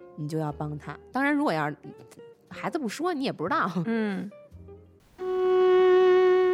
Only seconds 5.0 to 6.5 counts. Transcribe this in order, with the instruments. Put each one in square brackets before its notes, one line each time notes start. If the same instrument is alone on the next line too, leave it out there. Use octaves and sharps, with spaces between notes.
[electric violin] F#4